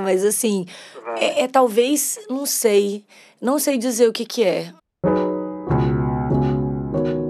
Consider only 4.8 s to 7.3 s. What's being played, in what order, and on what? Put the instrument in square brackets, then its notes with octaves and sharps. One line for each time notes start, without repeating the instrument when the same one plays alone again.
[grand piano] F#3 D#4 G#4 B4
C#2 B2 B3 F#4
C#2 C#3 G#3 B3 F#4
D#3 B3 F#4 C#5